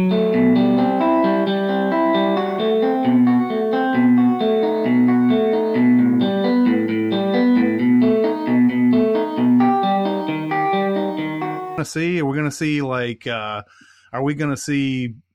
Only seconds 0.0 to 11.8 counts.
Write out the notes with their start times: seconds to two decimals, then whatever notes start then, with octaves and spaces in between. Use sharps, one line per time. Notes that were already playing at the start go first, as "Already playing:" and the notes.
Already playing: F#3
0.11 A3
0.34 B2
0.56 G3
0.78 C4
1.01 E4
1.24 G3
1.47 G3
1.69 C4
1.92 E4
2.14 G3
2.37 F#4
2.60 A3
2.82 C4
3.05 B2
3.27 F#4
3.50 A3
3.73 C4
3.95 B2
4.18 F#4
4.41 A3
4.63 D#4
4.86 B2
5.08 F#4
5.30 A3
5.53 D#4
5.75 B2
5.99 A2
6.21 G3
6.44 B3
6.66 A2
6.89 A2
7.12 G3
7.34 B3
7.57 A2
7.79 B2
8.02 A3
8.24 D#4
8.47 B2
8.69 B2
8.93 A3
9.15 D#4
9.38 B2
9.60 G4
9.83 G3
10.05 D#4
10.28 D#3
10.51 G4
10.73 G3
10.96 D#4
11.18 D#3
11.42 F#4